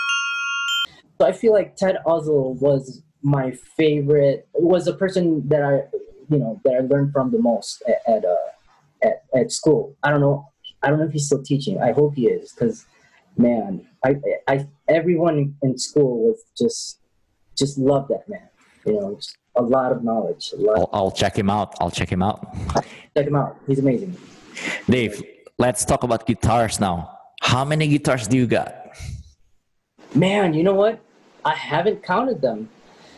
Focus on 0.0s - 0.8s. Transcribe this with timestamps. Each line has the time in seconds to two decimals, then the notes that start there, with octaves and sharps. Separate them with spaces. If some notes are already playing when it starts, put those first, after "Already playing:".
Already playing: C#6 F6
0.09 F7
0.68 G7